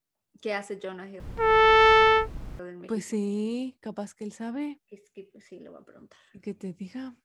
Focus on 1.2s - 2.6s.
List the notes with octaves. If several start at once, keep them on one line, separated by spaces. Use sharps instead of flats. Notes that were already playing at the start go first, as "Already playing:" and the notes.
A4